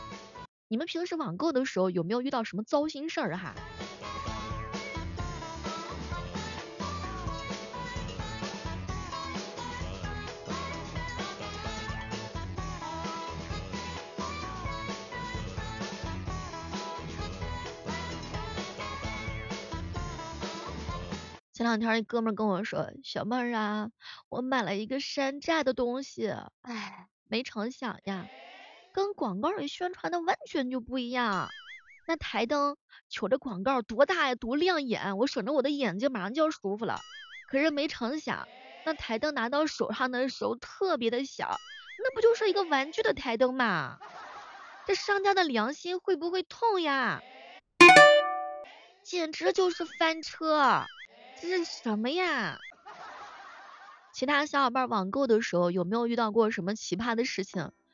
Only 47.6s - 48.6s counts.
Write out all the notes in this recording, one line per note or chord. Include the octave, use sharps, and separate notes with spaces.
F4
F#5
D5